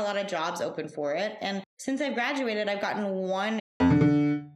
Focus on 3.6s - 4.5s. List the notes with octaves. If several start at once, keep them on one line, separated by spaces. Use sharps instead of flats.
F2
D3
D3